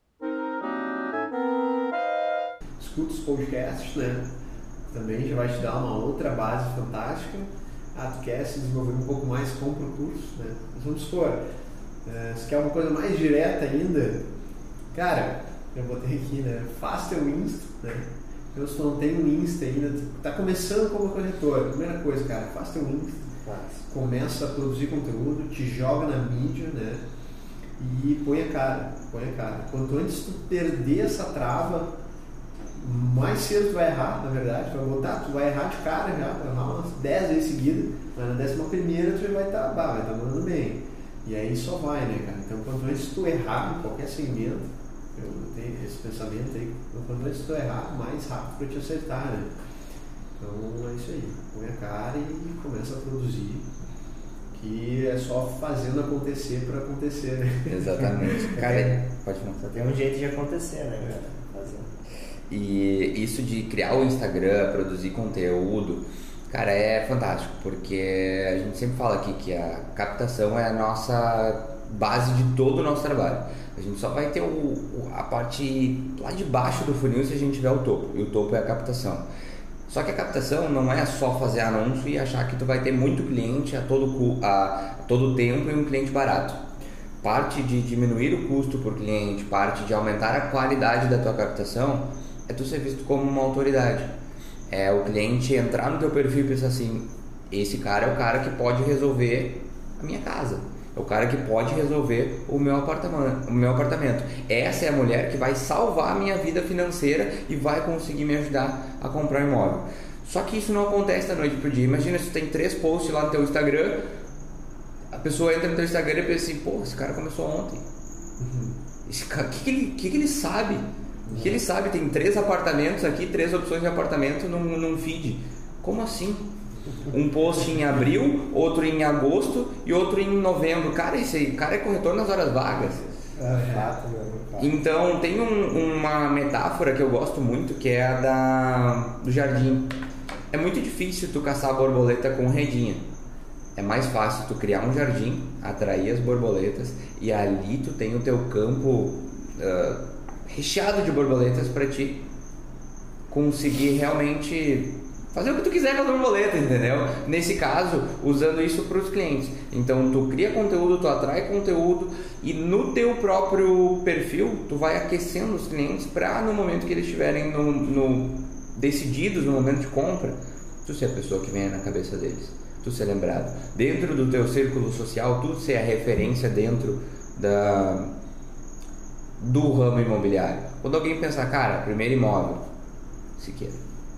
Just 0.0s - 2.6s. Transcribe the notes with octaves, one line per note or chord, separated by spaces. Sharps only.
C4 D#4 A#4
F#3 G3 A#3 C4 D4 D#4
A2 A3 C#4 D#4 E5 G#5
B3 C4 A#4
D#4 B4 C5 D#5 F5